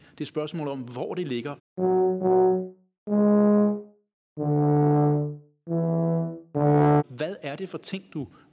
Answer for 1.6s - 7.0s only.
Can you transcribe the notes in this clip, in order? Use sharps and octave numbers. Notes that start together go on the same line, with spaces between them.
F#3
F#3
G#3
D3
E3
D3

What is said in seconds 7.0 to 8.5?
Hvad er det for ting, du